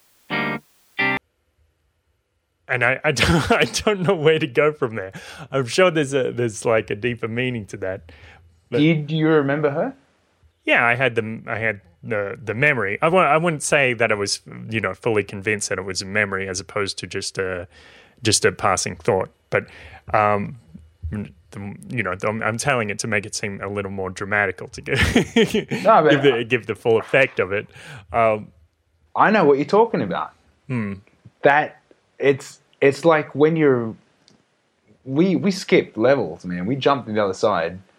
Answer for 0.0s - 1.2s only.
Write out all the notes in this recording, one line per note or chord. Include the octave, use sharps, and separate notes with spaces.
D2 D3 G3 A#3 D#4
C3 G3 D4 G4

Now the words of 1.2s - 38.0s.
And I, I, don't, I don't know where to go from there. I'm sure there's a there's like a deeper meaning to that. But- Did you remember her? Yeah, I had the I had the the memory. I w- I wouldn't say that I was you know fully convinced that it was a memory as opposed to just a just a passing thought. But um, the, you know, I'm, I'm telling it to make it seem a little more dramatical to get No, give the give the full effect of it. Um, I know what you're talking about. That it's it's like when you're we we skipped levels, man. We jumped to the other side,